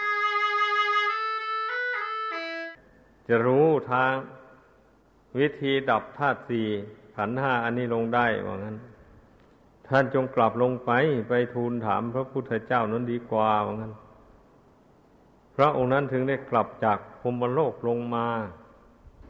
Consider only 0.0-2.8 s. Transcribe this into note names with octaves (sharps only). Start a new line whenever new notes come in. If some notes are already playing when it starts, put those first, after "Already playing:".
Already playing: G#4
A4
A4
B4
G#4
A4
E4